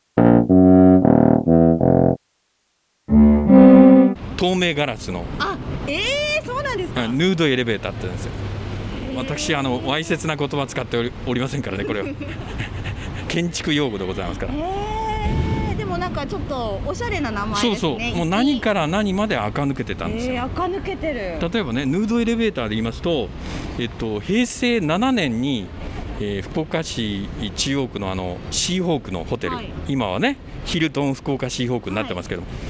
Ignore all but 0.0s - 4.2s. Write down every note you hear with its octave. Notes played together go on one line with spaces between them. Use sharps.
A#1
F#2
D#1
E2
F1
D2
G3 B3 C4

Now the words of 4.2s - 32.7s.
透明ガラスの。あえー、そうなんですか？あヌードエレベーターって言うんですよ。私あのわいせつな言葉使っておりおりませんからねこれは。建築用語でございますから。えー、でもなんかちょっとおしゃれな名前そうそう。もう何から何まで垢抜けてたんですよ。えー、垢抜けてる。例えばね、ヌードエレベーターで言いますと、えっと、平成7年に、えー福岡市中央区のあのシーホークのホテル、はい。今はね、ヒルトン福岡シーホークになってますけど、